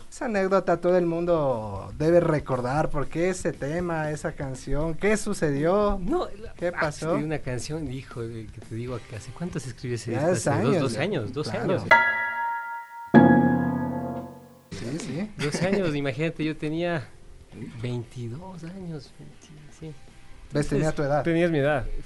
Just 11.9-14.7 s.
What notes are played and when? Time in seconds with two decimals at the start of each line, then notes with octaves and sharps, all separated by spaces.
11.91 A#5 F6 G#6 B6
13.14 F#1 F3 A#3 B3 C#4 G#6